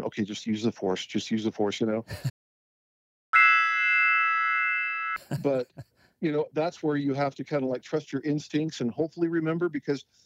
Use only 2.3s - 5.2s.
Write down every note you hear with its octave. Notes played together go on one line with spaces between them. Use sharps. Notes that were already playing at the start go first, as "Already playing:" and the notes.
E6 F#6 G#6 B6 C7 E7